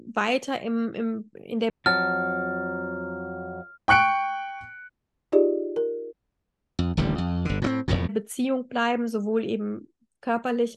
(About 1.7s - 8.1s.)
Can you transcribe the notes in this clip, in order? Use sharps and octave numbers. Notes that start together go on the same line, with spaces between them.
F2 F#3 A5 F6
G5 C#6 F#6 C#7 D7
D#4 F4 G4 G#4 D5 D#5
A#4
F2
D#1 A1 D3 G3
F2
G1 D3
A2 F3 C4
E1 A#1 F2 A2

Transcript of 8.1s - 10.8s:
Beziehung bleiben, sowohl eben körperlich